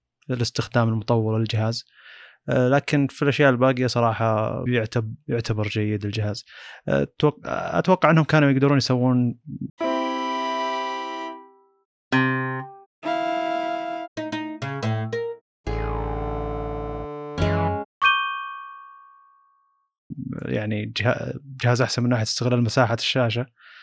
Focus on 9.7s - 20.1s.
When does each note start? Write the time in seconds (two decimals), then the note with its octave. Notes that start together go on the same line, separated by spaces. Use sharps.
9.81 C4 E4 G4 B5
12.12 C3
13.03 E4 F5
14.17 D#4
14.32 D#4
14.62 C#3
14.83 A2
15.13 A#4
15.67 A1 D3 G#4
17.38 F#2 E3 F3 G#3 C#4
18.02 C#6 D6 G6 D#7 G7